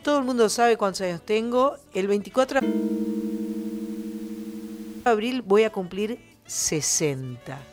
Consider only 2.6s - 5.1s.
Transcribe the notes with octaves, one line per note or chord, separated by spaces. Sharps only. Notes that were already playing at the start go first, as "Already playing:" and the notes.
G#3 A3 D#4 E4 A#4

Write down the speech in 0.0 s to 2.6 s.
todo el mundo sabe cuántos años tengo. El 24